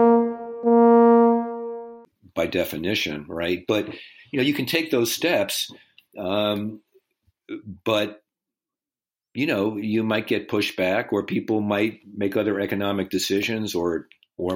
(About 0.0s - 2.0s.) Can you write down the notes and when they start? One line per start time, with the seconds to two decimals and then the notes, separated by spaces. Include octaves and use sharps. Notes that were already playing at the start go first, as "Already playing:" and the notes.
Already playing: A#3
0.65 A#3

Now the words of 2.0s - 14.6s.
by definition, right? But you know, you can take those steps, um, but you know, you might get pushback, or people might make other economic decisions or or